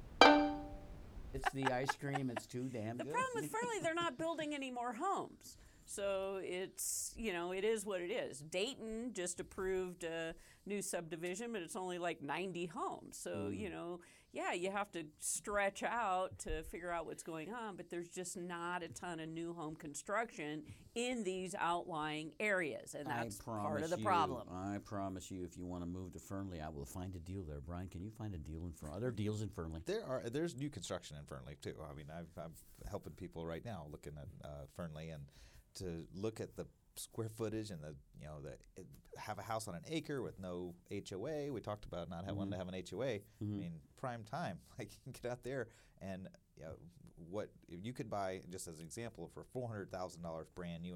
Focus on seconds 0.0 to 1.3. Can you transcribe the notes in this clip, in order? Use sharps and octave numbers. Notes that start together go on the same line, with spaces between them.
D4 G4